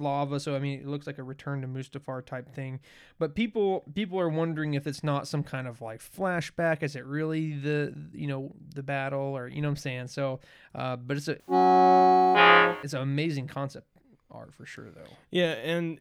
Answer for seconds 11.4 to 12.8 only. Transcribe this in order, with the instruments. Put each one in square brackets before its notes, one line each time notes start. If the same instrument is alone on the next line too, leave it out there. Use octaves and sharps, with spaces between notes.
[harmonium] F#3 C#4 F#4
[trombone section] G#2 C#3 G#3 [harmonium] F3